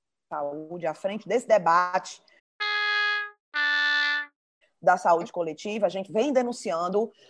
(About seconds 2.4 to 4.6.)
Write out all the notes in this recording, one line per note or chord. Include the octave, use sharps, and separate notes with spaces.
G#4
D4